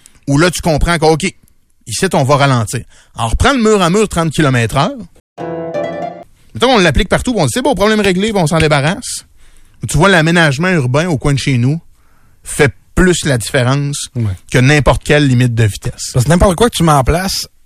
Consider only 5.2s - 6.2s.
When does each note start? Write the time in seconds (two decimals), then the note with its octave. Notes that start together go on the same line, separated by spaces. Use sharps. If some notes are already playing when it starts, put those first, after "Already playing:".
5.38 F2 E3
5.74 F2 E3 D5
5.84 E5
5.93 D5
6.02 F5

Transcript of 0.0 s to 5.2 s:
Où là, tu comprends que, OK, ici, on va ralentir. Alors, prends le mur à mur 30 km heure.